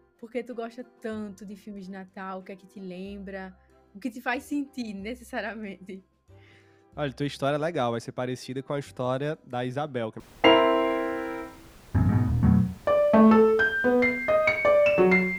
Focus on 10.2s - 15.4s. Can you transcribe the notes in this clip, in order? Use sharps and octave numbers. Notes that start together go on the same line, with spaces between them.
C4 E4 A#4 C7 F7
A1 F#2 B2
G#2 B2
D#1
F2 B2 F#3 A3
D5
A3
A4
G6
B3
C7
D#5
C#7
D5
E7
F#3
C7